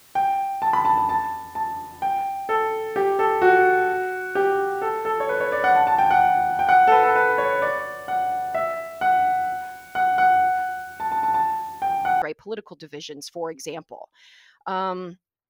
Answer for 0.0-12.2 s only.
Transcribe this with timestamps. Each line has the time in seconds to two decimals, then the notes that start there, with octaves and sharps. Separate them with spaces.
0.15 G5
0.62 A5
0.73 B5
0.85 A5
0.98 A5
1.09 A5
1.55 A5
2.02 G5
2.49 A4
2.96 G4
3.19 A4
3.42 F#4
4.35 G4
4.82 A4
5.05 A4
5.20 C#5
5.29 B4
5.40 C#5
5.52 D5
5.64 F#5
5.76 A5
5.87 A5
5.98 G5
6.11 F#5
6.59 G5
6.69 F#5
6.87 A4
6.92 B4
7.03 A4
7.16 B4
7.38 C#5
7.62 D5
8.08 F#5
8.55 E5
9.01 F#5
9.95 F#5
10.18 F#5
11.00 A5
11.12 A5
11.23 A5
11.34 A5
11.82 G5
12.05 F#5